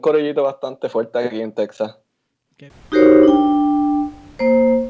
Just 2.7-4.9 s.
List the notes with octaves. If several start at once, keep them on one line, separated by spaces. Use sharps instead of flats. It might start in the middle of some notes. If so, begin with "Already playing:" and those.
D#4 F#4 G4 A#4 C5 C#5
D4 G5
A#3 C5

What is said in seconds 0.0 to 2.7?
corillito bastante fuerte aquí en Texas. Qué